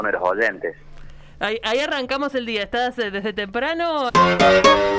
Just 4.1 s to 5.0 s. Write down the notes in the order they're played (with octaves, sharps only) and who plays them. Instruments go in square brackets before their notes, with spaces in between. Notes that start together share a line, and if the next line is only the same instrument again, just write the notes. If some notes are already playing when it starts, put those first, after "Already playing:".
[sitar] F2 [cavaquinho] C5
[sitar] F#2 [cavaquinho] D#5 F5
[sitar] G2 [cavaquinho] C#5 D#5